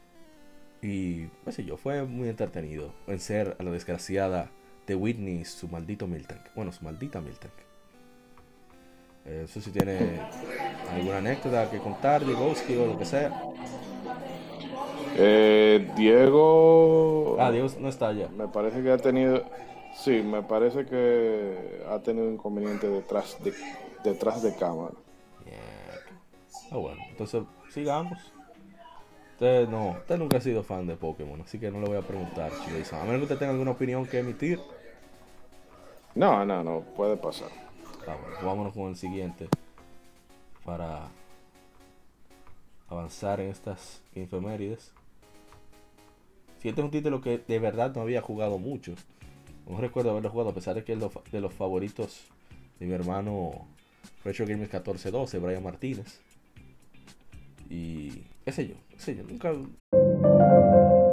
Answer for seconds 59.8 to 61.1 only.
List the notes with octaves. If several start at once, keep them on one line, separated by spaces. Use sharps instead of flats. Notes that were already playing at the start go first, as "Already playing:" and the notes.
G1 C5
G1
G1 D5
F2 F5
C5
G1 D5
G1 C5
C5